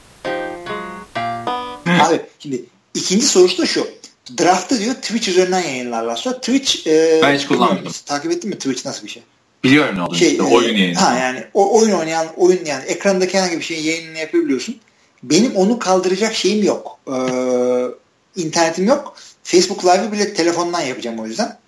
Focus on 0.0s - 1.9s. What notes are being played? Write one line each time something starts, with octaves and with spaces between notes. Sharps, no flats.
F3 D#4 G4
F#3 G#3
A#2 G4 F5
B3 D4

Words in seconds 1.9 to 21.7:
abi şimdi ikinci sorusu da şu. Draft'ı diyor Twitch üzerinden yayınlarlar. Sonra Twitch e, ben hiç kullanmadım. Takip ettin mi Twitch nasıl bir şey? Biliyorum ne olduğunu şey, işte, oyun yayını. Ha yani o, oyun oynayan oyun yani ekrandaki herhangi bir şeyin yayınını yapabiliyorsun. Benim onu kaldıracak şeyim yok. Ee, internetim yok. Facebook Live'ı bile telefondan yapacağım o yüzden.